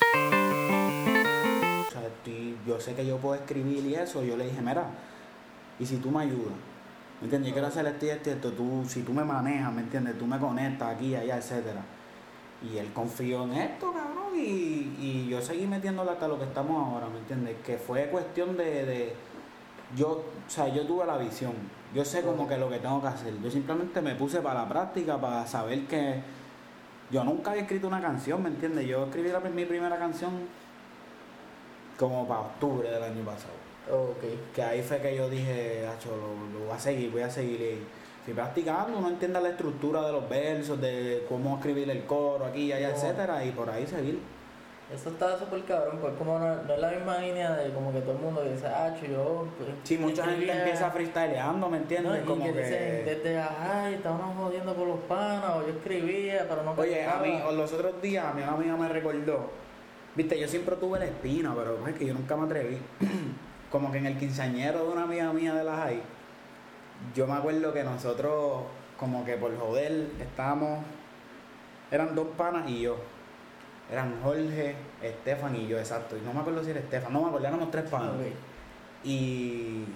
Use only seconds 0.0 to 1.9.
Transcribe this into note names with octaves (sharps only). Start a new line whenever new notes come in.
A#4
D3 C5
G3 D4 C5
D3
G3 D4
D3
A3 C4
A4
D3 A#4
A3 C4
F3 A4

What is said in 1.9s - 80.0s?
sea, estoy, yo sé que yo puedo escribir y eso, yo le dije, mira, y si tú me ayudas, ¿me entiendes? Yo quiero hacer esto y esto y esto, tú, si tú me manejas, ¿me entiendes? Tú me conectas aquí, allá, etcétera. Y él confió en esto, cabrón, y, y yo seguí metiéndole hasta lo que estamos ahora, ¿me entiendes? Que fue cuestión de, de yo, o sea, yo tuve la visión, yo sé como que lo que tengo que hacer, yo simplemente me puse para la práctica, para saber que yo nunca había escrito una canción, ¿me entiendes? Yo escribí la- mi primera canción como para octubre del año pasado, Ok. que ahí fue que yo dije, Acho, lo, lo voy a seguir, voy a seguir, y fui practicando, uno entiende la estructura de los versos, de cómo escribir el coro aquí y allá, Oh. etcétera, y por ahí seguir. Eso está súper cabrón, pues como no, no es la misma línea de como que todo el mundo dice, ah, yo... Pues, Sí, mucha gente empieza freestyleando, ¿me entiendes? No, y como que, que... dicen desde, ay, estábamos jodiendo con los panas, o yo escribía, pero no Oye, a mí, cantaba". o los otros días, a mi amiga me recordó, viste, yo siempre tuve la espina, pero es que yo nunca me atreví. Como que en el quinceañero de una amiga mía de la high, yo me acuerdo que nosotros, como que por joder, estábamos, eran dos panas y yo. Eran Jorge, Estefan y yo, exacto. Y no me acuerdo si era Estefan, no me acuerdo, éramos tres panas. Ok. Y